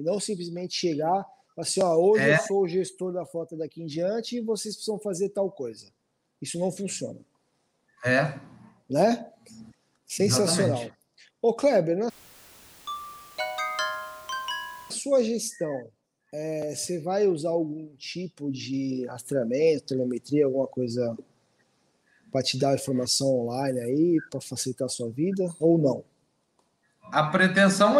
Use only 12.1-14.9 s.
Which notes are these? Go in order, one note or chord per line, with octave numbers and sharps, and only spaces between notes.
D6
D#5 F#5 B5 F#6
D#6 G6 C7 C#7
D#5 C6 F6 G#6 A6
C6 G6
B5 G#6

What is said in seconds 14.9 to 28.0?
sua gestão, é, você vai usar algum tipo de rastreamento, telemetria, alguma coisa para te dar informação online aí, para facilitar a sua vida, ou não? A pretensão